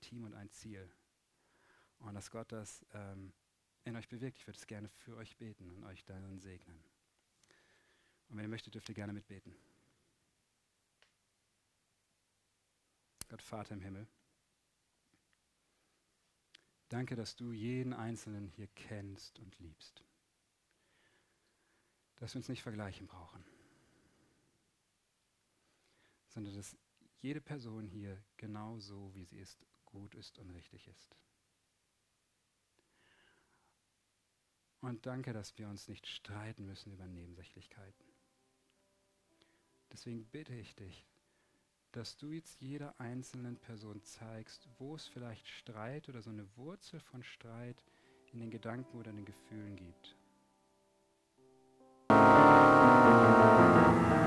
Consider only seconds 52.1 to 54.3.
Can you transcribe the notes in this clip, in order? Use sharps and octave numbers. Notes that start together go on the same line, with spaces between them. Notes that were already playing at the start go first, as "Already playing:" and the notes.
Already playing: A2 C#3 A3 C4 C#4 D#4 F#4 A#4
D3 D4
B2 B3
A#2 A#3
A2 A3
A2 A3
F2 F3
E2 E3
D#3